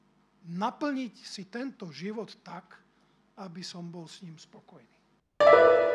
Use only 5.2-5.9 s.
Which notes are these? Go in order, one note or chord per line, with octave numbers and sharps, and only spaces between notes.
D5
E5
B4